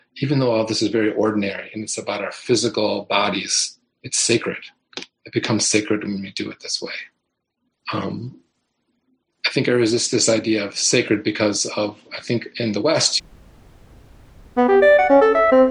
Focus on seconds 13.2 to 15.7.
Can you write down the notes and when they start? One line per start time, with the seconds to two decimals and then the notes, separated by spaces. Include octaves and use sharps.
14.57 B3
14.68 G4
14.82 D5
14.99 F#5
15.10 C#4
15.21 A4
15.35 E5
15.52 C4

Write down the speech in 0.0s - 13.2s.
even though all this is very ordinary and it's about our physical bodies, it's sacred. It becomes sacred when we do it this way. Um, I think I resist this idea of sacred because of I think in the West,